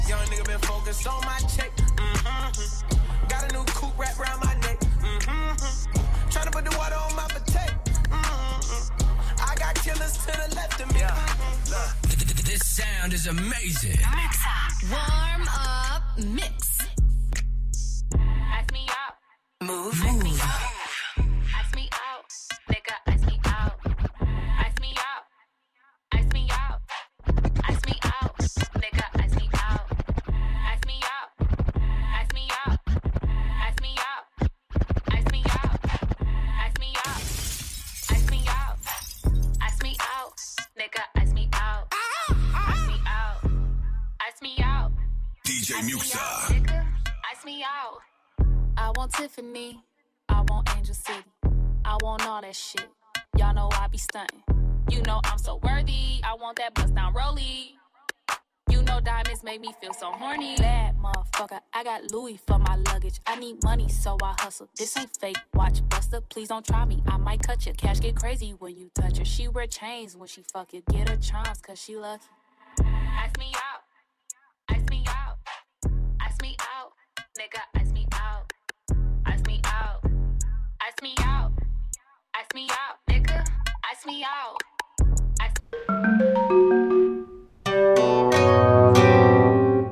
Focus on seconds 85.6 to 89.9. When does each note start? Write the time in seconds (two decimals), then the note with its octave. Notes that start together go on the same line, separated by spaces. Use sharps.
85.73 A#4
85.89 G3
86.04 A3
86.20 C5
86.35 A#5
86.50 F#4
86.71 A#3
86.90 F#4
87.66 G3
87.96 B2 A3
88.32 F#2 A2 D#4 C#5 D#5
88.95 C4 C#4 G4